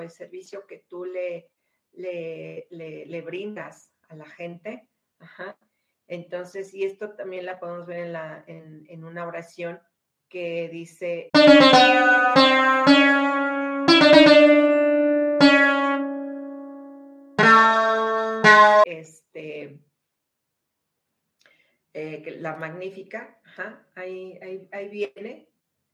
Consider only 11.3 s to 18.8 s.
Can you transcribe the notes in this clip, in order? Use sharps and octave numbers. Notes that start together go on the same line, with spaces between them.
D4
C#4
C4
B3
C4
C#4
E4
D4
D#4
D4
C#4
G#3
A3
G#3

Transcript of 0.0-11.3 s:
el servicio que tú le, le, le, brindas a la gente. Ajá. Entonces, y esto también la podemos ver en, la, en una oración que dice,